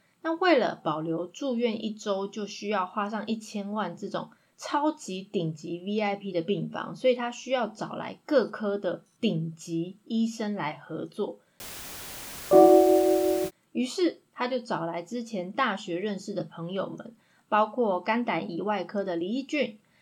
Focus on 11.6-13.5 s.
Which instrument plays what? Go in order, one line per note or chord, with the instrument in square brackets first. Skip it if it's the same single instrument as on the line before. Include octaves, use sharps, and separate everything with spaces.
[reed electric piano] E4 F#4 D5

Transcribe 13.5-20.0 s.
于是他就找来之前大学认识的朋友们，包括肝胆胰外科的李义俊，